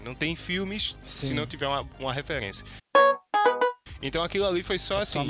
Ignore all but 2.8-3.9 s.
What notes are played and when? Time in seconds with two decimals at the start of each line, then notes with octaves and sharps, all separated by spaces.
2.95 B2 F#3 B3 C#5
3.34 G#4
3.45 B2 G#3 B3 B4
3.61 B4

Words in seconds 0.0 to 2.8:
Não tem filmes Sim. se não tiver uma, uma referência.